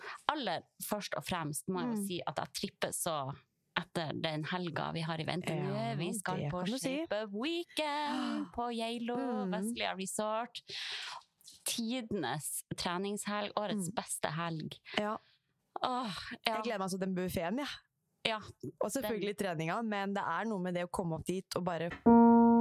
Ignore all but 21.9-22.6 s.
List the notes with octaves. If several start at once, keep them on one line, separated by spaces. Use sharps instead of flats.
A#3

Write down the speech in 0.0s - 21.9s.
Aller først og fremst må jeg jo Mm. si at jeg tripper så etter den helga vi har i vente nå. Ja, Vi skal på Shape si. Weekend på Geilo, Mm. Vestlia Resort. Tidenes treningshelg. Årets Mm. beste helg. Ja, Åh, ja. jeg gleder meg til den buffeen, jeg. ja. Og selvfølgelig treninga, men det er noe med det å komme opp dit og bare